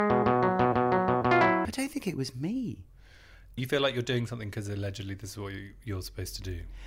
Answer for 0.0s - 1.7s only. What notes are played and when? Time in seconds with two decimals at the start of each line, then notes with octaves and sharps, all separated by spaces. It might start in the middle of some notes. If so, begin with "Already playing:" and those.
Already playing: G#3
0.10 B2
0.26 B2
0.43 F#3
0.59 B2
0.76 B2
0.92 F#3
1.08 B2
1.25 B2
1.31 F4
1.41 F#3 E4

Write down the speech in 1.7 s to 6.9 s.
I don't think it was me. You feel like you're doing something because allegedly this is what you're supposed to do.